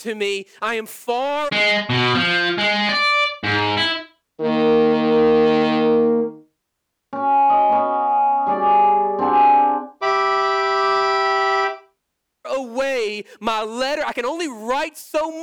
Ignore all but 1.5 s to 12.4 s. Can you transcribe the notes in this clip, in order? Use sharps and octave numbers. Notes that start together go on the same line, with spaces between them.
G#3
B2
F3
G#3
D5
G#2
E4
D#3 A#3
C#4
D#5
B3 C#4
G3 G#4 D5
C4 D4 F#5 G#5
G4 E5 B5 D6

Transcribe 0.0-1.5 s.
to me. I am far